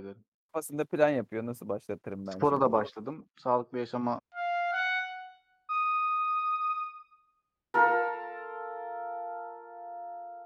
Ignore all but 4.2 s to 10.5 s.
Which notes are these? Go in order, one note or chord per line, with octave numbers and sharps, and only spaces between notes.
F5
F#5
D#6
F4 A4 A#4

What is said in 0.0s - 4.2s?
ederim. Kafasında plan yapıyor. Nasıl başlatırım ben? Spora şimdi? da başladım. Sağlıklı yaşama